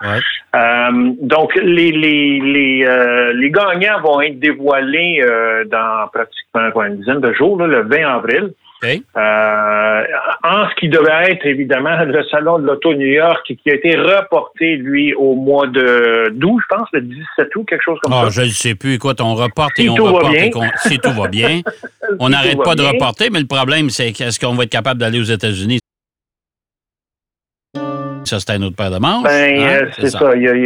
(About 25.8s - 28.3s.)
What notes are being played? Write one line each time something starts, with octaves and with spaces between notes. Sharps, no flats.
C#3 D4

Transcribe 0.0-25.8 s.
Ouais. Euh, donc, les, les, les, euh, les gagnants vont être dévoilés euh, dans pratiquement quoi, une dizaine de jours, là, le 20 avril. Euh, en ce qui devait être évidemment le salon de l'auto New York qui a été reporté lui au mois de d'août, je pense, le 17 août, quelque chose comme Ah, ça. je ne sais plus. Écoute, on reporte Si et on reporte. et si tout va bien. On n'arrête pas de bien. reporter, mais le problème, c'est qu'est-ce qu'on va être capable d'aller aux États-Unis?